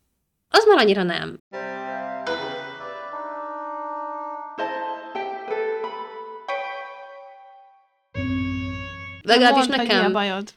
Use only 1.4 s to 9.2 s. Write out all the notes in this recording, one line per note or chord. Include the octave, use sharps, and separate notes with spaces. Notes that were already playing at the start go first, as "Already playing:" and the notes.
C3 G3 C5
F5
E2 B4 A#5
C#3 G4
B4 D5 E5
D4 D#4
E4 C5 D#5 A5
G4 E5 G5
A4 B4
B5
B4 C#5 G5
A1 F#2 C4 C#5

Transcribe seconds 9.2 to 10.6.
Legalábbis Mondd, nekem, bajod.